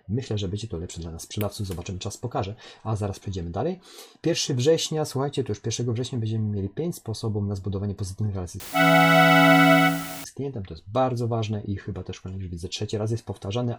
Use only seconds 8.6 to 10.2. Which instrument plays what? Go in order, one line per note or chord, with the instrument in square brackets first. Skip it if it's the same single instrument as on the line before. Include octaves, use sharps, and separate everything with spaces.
[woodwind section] E3 C#4 [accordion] E5 F#5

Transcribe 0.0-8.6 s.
Myślę, że będzie to lepsze dla nas sprzedawców, zobaczymy, czas pokaże, a zaraz przejdziemy dalej. 1 września, słuchajcie, to już 1 września będziemy mieli 5 sposobów na zbudowanie pozytywnych relacji